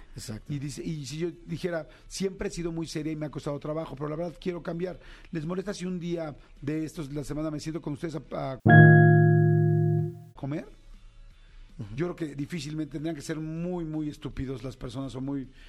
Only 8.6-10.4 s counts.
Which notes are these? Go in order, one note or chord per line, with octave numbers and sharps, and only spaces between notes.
A2 D#3 F4 F5 G#6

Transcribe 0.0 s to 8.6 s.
Exacto. Y dice, y si yo dijera, siempre he sido muy seria y me ha costado trabajo, pero la verdad quiero cambiar. ¿Les molesta si un día de estos, la semana, me siento con ustedes a, a